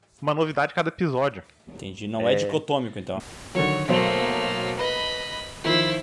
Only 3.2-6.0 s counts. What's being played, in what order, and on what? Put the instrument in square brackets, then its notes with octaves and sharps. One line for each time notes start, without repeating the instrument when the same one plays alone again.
[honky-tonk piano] D3 D#3 F#3 [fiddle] C#5
[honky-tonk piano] B1 F#3 C5 [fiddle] A3 A#3
[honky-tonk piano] B4 [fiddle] D#5 B5
[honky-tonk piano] D#3 F3 [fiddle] E4 C5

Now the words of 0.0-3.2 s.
uma novidade cada episódio. Entendi. Não é, dicotômico, então.